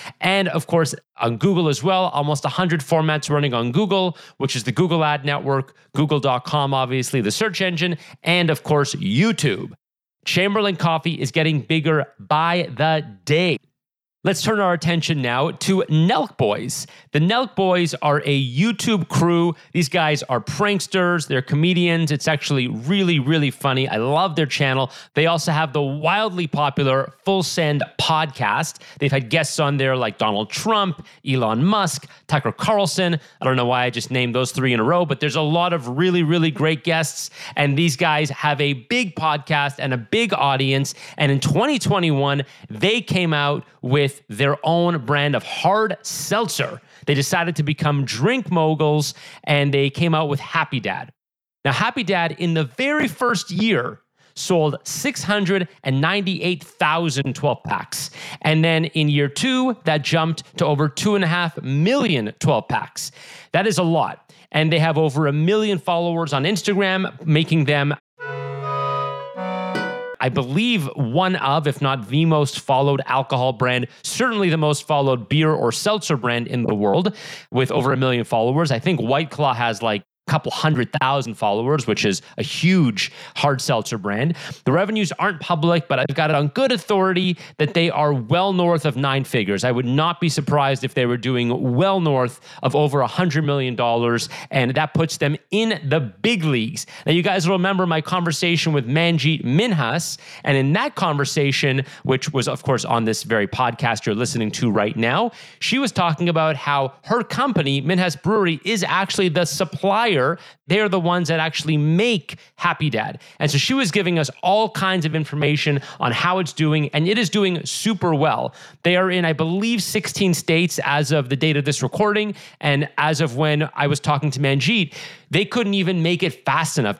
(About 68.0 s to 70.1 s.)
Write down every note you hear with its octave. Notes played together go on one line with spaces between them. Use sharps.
C#3 A4 B4
B4 C#5 D#5
F#3 B3 D5
B4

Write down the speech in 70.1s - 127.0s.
I believe, one of, if not the most followed alcohol brand, certainly the most followed beer or seltzer brand in the world, with over a million followers. I think White Claw has like couple hundred thousand followers, which is a huge hard seltzer brand. The revenues aren't public, but I've got it on good authority that they are well north of nine figures. I would not be surprised if they were doing well north of over a $100 million, and that puts them in the big leagues. Now, you guys remember my conversation with Manjit Minhas, and in that conversation, which was, of course, on this very podcast you're listening to right now, she was talking about how her company, Minhas Brewery, is actually the supplier they're the ones that actually make Happy Dad. And so she was giving us all kinds of information on how it's doing, and it is doing super well. They are in, I believe, 16 states as of the date of this recording. And as of when I was talking to Manjit, they couldn't even make it fast enough.